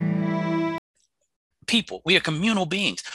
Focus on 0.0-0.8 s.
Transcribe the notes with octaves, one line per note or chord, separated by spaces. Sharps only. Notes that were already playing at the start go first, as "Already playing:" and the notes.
Already playing: A2 E3 G3
E4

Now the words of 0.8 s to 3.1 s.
people. We are communal beings.